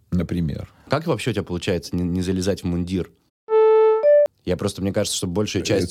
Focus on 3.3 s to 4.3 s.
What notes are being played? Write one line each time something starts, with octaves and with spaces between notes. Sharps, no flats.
A4
D5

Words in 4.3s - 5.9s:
Я просто, мне кажется, что большая Э, часть...